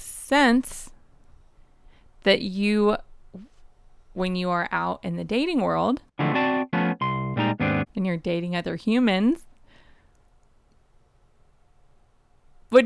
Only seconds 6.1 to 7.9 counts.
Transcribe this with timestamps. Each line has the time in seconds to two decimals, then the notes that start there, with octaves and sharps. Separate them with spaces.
6.19 D3 E3 F3 G#3 A3 C4
6.34 C4 F#4 D5 A5
6.73 F3 A3 B3 C#4
7.01 C2 C6
7.36 A#2 G3 G#3 D#4 A#5
7.60 D#2 G#2 B3 C4 D4